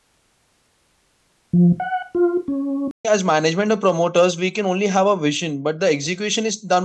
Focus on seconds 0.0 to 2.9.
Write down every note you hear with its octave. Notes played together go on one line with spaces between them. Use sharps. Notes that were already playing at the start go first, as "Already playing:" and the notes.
F3
F#5
F4
C#4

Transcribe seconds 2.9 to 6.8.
as management or promoters, we can only have a vision, but the execution is done